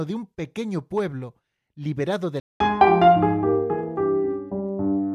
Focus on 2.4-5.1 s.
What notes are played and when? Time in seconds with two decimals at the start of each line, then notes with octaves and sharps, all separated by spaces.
2.60 G#3 G#4 G#5
2.81 G4 G5
2.88 F3
3.01 F4 F5
3.15 G#2
3.22 G#4
3.43 A#3 G4
3.70 E3 G#4
3.97 G2 G4
4.24 C#4
4.51 G3
4.79 G2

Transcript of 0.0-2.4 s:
de un pequeño pueblo liberado de